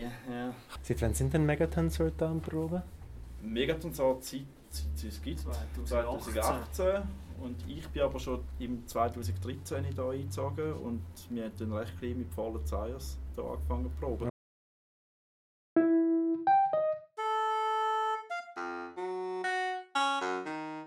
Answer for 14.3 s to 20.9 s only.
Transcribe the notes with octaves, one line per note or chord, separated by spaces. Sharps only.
E4
G5
D#5
A4
F5
F2
F#3
F#4
C#4
F#2
D#3